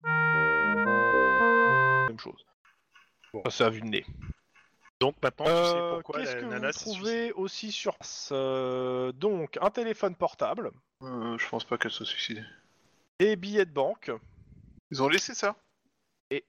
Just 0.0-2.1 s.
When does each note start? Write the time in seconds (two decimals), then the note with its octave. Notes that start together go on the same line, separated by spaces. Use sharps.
0.03 D#3 A#4
0.31 D#2
0.58 G#3
0.73 A#4
0.84 A#2 C5
1.12 C2
1.39 A#3
1.66 C3